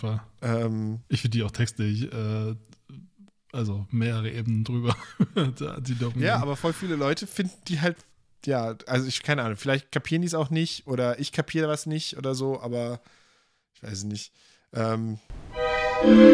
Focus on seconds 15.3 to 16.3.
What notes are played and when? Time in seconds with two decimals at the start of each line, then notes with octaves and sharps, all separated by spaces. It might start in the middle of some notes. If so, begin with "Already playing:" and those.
15.50 B4 D#5 G5 B5
15.97 A3 D4 E4 C5 G6 G#6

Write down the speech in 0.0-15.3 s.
Fall. ähm, Ich finde die auch textlich, äh, also mehrere Ebenen drüber. Ja, aber voll viele Leute finden die halt, ja, also ich, keine Ahnung, vielleicht kapieren die es auch nicht oder ich kapiere was nicht oder so, aber ich weiß es nicht. Ähm,